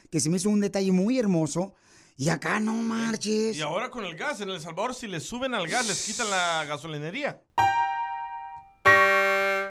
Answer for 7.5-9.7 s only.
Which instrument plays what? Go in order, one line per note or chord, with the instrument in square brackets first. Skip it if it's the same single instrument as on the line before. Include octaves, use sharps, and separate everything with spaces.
[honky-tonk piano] G5 A#5
[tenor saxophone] G3 [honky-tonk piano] C#6 A#6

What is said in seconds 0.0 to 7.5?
Que se me hizo un detalle muy hermoso. Y acá no marches. Y ahora con el gas, en El Salvador, si les suben al gas, les quitan la gasolinería.